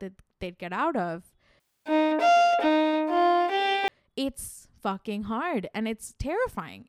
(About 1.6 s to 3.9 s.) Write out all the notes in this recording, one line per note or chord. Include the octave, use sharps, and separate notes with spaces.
D#4
F5
D#4
F4
G4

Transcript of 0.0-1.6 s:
that they'd get out of,